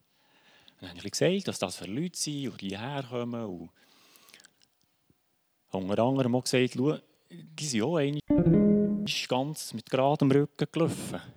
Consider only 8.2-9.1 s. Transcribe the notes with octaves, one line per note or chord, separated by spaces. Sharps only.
D4
F3
E3
G#3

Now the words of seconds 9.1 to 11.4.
ganz mit geradem Rücken gelaufen,